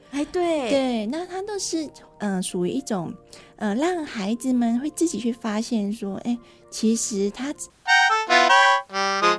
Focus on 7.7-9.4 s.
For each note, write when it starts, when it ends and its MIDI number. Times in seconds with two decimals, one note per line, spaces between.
7.88 8.09 78
7.88 8.09 79
7.88 8.09 82
8.10 8.22 69
8.10 8.22 88
8.29 8.45 59
8.29 8.45 64
8.29 8.45 65
8.49 8.75 73
8.49 8.75 79
8.49 8.75 83
8.92 9.18 55
9.22 9.32 53
9.22 9.32 56
9.22 9.32 87